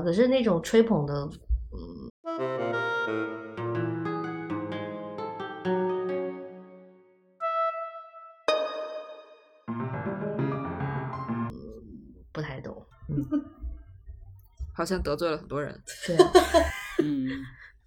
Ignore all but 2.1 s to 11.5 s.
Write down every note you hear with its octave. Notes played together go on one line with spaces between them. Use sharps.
E4
C3
A#2
A#4
A2
A#2
E3
G#4
F#5
G#2
G#3
A4
G4
F#3
D#5
C#4
E5
D#5
A#2
C3
G#1
G3
G#3
C#3
D6
F2
C#2
C3
C6
A#2